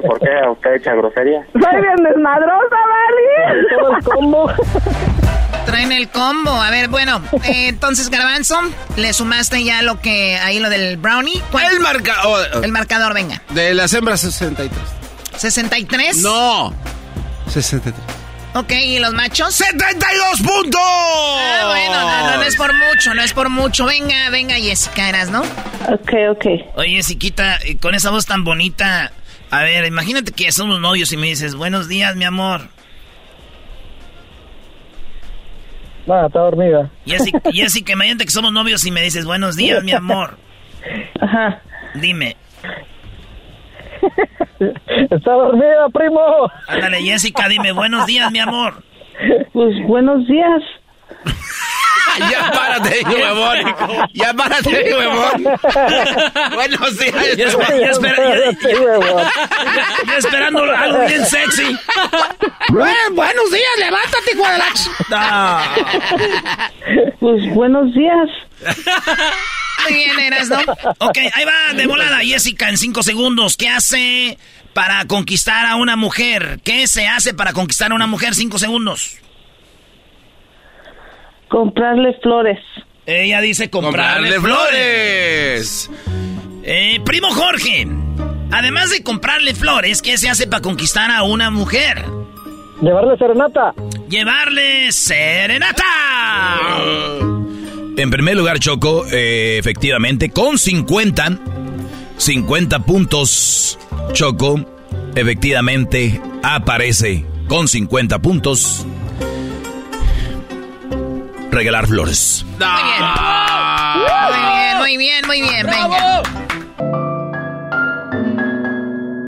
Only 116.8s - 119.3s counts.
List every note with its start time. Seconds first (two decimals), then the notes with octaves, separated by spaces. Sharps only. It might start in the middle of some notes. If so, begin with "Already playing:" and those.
Already playing: D3 F3 A3 C5 E5
116.93 D6
117.33 G#6
117.72 F6
118.12 B2 A3 A6
118.38 G#6
118.64 G#6